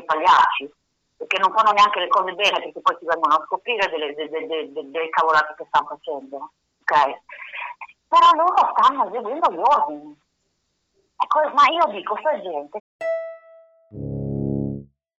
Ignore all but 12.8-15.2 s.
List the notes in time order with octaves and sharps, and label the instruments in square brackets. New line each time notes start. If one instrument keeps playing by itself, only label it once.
[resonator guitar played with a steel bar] E5
[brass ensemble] C#2 G#2